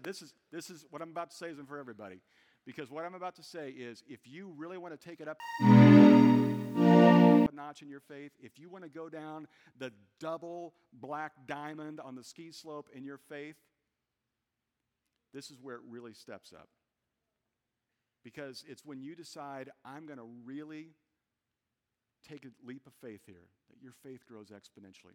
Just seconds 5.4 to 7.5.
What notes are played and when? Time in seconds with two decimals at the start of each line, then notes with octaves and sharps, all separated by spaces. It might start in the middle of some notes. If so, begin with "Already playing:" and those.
Already playing: A#5
5.57 B2 G#3 B3 D4
6.73 F3 A#3 D4 A#5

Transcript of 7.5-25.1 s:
a notch in your faith, if you want to go down the double black diamond on the ski slope in your faith, this is where it really steps up. Because it's when you decide, I'm going to really take a leap of faith here, that your faith grows exponentially.